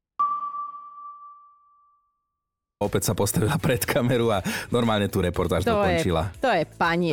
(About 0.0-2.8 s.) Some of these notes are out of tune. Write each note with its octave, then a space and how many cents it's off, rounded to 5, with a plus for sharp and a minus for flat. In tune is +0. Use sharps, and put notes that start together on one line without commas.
D6 -15